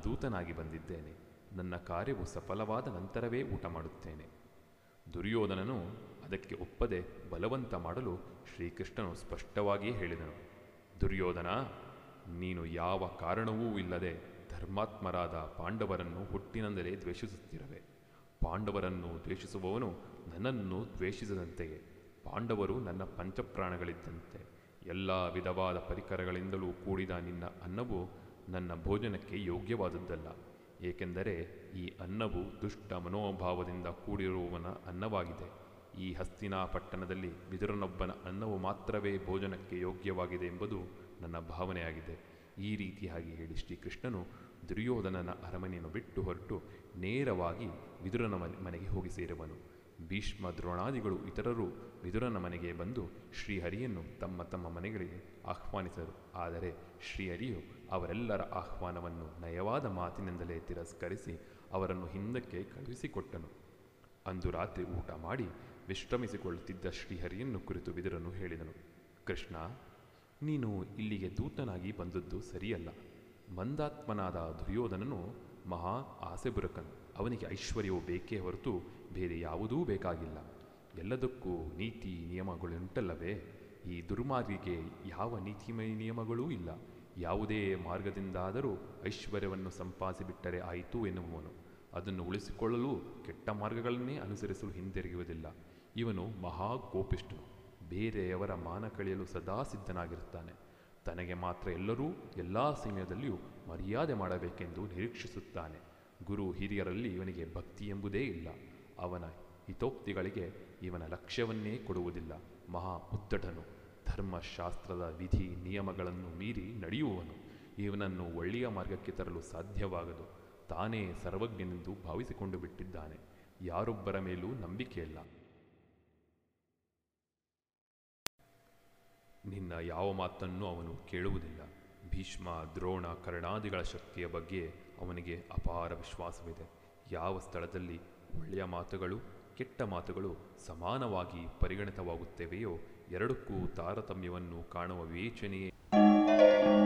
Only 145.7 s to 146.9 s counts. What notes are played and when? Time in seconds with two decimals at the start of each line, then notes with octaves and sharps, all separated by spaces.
145.92 G#3 D#4 D#5 F#5
146.27 C#5 E5
146.39 C5 D#5
146.51 C5
146.62 G#3 D#4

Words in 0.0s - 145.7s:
ದೂತನಾಗಿ ಬಂದಿದ್ದೇನೆ. ನನ್ನ ಕಾರ್ಯವು ಸಫಲವಾದ ನಂತರವೇ ಊಟ ಮಾಡುತ್ತೇನೆ. ದುರ್ಯೋಧನನು ಅದಕ್ಕೆ ಒಪ್ಪದೆ ಬಲವಂತ ಮಾಡಲು ಶ್ರೀಕೃಷ್ಣನು ಸ್ಪಷ್ಟವಾಗಿಯೇ ಹೇಳಿದನು, ದುರ್ಯೋಧನ, ನೀನು ಯಾವ ಕಾರಣವೂ ಇಲ್ಲದೆ ಧರ್ಮಾತ್ಮರಾದ ಪಾಂಡವರನ್ನು ಹುಟ್ಟಿನಿಂದಲೇ ದ್ವೇಷಿಸುತ್ತಿರವೆ. ಪಾಂಡವರನ್ನು ದ್ವೇಷಿಸುವವನು ನನ್ನನ್ನು ದ್ವೇಷಿಸದಂತೆಯೇ. ಪಾಂಡವರು ನನ್ನ ಪಂಚಪ್ರಾಣಗಳಿದ್ದಂತೆ ಎಲ್ಲ ವಿಧವಾದ ಪರಿಕರಗಳಿಂದಲೂ ಕೂಡಿದ ನಿನ್ನ ಅನ್ನವು ನನ್ನ ಭೋಜನಕ್ಕೆ ಯೋಗ್ಯವಾದದ್ದಲ್ಲ. ಏಕೆಂದರೆ ಈ ಅನ್ನವು ದುಷ್ಟ ಮನೋಭಾವದಿಂದ ಕೂಡಿರುವವನ ಅನ್ನವಾಗಿದೆ. ಈ ಹಸ್ತಿನಾ ಪಟ್ಟಣದಲ್ಲಿ ವಿದುರನೊಬ್ಬನ ಅನ್ನವು ಮಾತ್ರವೇ ಭೋಜನಕ್ಕೆ ಯೋಗ್ಯವಾಗಿದೆ ಎಂಬುದು ನನ್ನ ಭಾವನೆಯಾಗಿದೆ. ಈ ರೀತಿಯಾಗಿ ಹೇಳಿ ಶ್ರೀಕೃಷ್ಣನು ದುರ್ಯೋಧನನ ಅರಮನೆಯನ್ನು ಬಿಟ್ಟು ಹೊರಟು ನೇರವಾಗಿ ವಿದುರನ ಮನೆ ಮನೆಗೆ ಹೋಗಿ ಸೇರುವನು. ಭೀಷ್ಮ, ದ್ರೋಣಾದಿಗಳು ಇತರರು ವಿದುರನ ಮನೆಗೆ ಬಂದು ಶ್ರೀಹರಿಯನ್ನು ತಮ್ಮ ತಮ್ಮ ಮನೆಗಳಿಗೆ ಆಹ್ವಾನಿಸಿದರು. ಆದರೆ ಶ್ರೀಹರಿಯು ಅವರೆಲ್ಲರ ಆಹ್ವಾನವನ್ನು ನಯವಾದ ಮಾತಿನಿಂದಲೇ ತಿರಸ್ಕರಿಸಿ ಅವರನ್ನು ಹಿಂದಕ್ಕೆ ಕಳುಹಿಸಿಕೊಟ್ಟನು. ಅಂದು ರಾತ್ರಿ ಊಟ ಮಾಡಿ ವಿಶ್ರಮಿಸಿಕೊಳ್ಳುತ್ತಿದ್ದ ಶ್ರೀಹರಿಯನ್ನು ಕುರಿತು ವಿದುರನು ಹೇಳಿದನು, ಕೃಷ್ಣ, ನೀನು ಇಲ್ಲಿಗೆ ದೂತನಾಗಿ ಬಂದದ್ದು ಸರಿಯಲ್ಲ. ಮಂದಾತ್ಮನಾದ ದುರ್ಯೋಧನನು ಮಹಾ ಆಸೆಬುರಕನು. ಅವನಿಗೆ ಐಶ್ವರ್ಯವು ಬೇಕೇ ಹೊರತು ಬೇರೆ ಯಾವುದೂ ಬೇಕಾಗಿಲ್ಲ. ಎಲ್ಲದಕ್ಕೂ ನೀತಿ ನಿಯಮಗಳುಂಟಲ್ಲವೇ? ಈ ದುರ್ಮಾರ್ಗಿಗೆ ಯಾವ ನೀತಿಮಯ ನಿಯಮಗಳೂ ಇಲ್ಲ. ಯಾವುದೇ ಮಾರ್ಗದಿಂದಾದರೂ ಐಶ್ವರ್ಯವನ್ನು ಸಂಪಾದಿಸಿಬಿಟ್ಟರೆ ಆಯಿತು ಎನ್ನುವವನು. ಅದನ್ನು ಉಳಿಸಿಕೊಳ್ಳಲು ಕೆಟ್ಟ ಮಾರ್ಗಗಳನ್ನೇ ಅನುಸರಿಸಲು ಹಿಂದಿರುಗುವುದಿಲ್ಲ ಇವನು ಮಹಾ ಕೋಪಿಷ್ಠನು. ಬೇರೆಯವರ ಮಾನ ಕಳೆಯಲು ಸದಾ ಸಿದ್ಧನಾಗಿರುತ್ತಾನೆ. ತನಗೆ ಮಾತ್ರ ಎಲ್ಲರೂ ಎಲ್ಲ ಸಮಯದಲ್ಲಿಯೂ ಮರ್ಯಾದೆ ಮಾಡಬೇಕೆಂದು ನಿರೀಕ್ಷಿಸುತ್ತಾನೆ. ಗುರು ಹಿರಿಯರಲ್ಲಿ ಇವನಿಗೆ ಭಕ್ತಿ ಎಂಬುದೇ ಇಲ್ಲ. ಅವನ ಹಿತೋಕ್ತಿಗಳಿಗೆ ಇವನ ಲಕ್ಷ್ಯವನ್ನೇ ಕೊಡುವುದಿಲ್ಲ. ಮಹಾ ಉದ್ದಟನು ಧರ್ಮಶಾಸ್ತ್ರದ ವಿಧಿ ನಿಯಮಗಳನ್ನು ಮೀರಿ ನಡೆಯುವವನು. ಇವನನ್ನು ಒಳ್ಳೆಯ ಮಾರ್ಗಕ್ಕೆ ತರಲು ಸಾಧ್ಯವಾಗದು. ತಾನೇ ಸರ್ವಜ್ಞನೆಂದು ಭಾವಿಸಿಕೊಂಡು ಬಿಟ್ಟಿದ್ದಾನೆ. ಯಾರೊಬ್ಬರ ಮೇಲೂ ನಂಬಿಕೆಯಿಲ್ಲ. ನಿನ್ನ ಯಾವ ಮಾತನ್ನು ಅವನು ಕೇಳುವುದಿಲ್ಲ. ಭೀಷ್ಮ, ದ್ರೋಣ, ಕರ್ಣಾದಿಗಳ ಶಕ್ತಿಯ ಬಗ್ಗೆ ಅವನಿಗೆ ಅಪಾರ ವಿಶ್ವಾಸವಿದೆ. ಯಾವ ಸ್ಥಳದಲ್ಲಿ ಒಳ್ಳೆಯ ಮಾತುಗಳು, ಕೆಟ್ಟ ಮಾತುಗಳು ಸಮಾನವಾಗಿ ಪರಿಗಣಿತವಾಗುತ್ತವೆಯೋ? ಎರಡಕ್ಕೂ ತಾರತಮ್ಯವನ್ನು ಕಾಣುವ ವಿವೇಚನೆಯೇ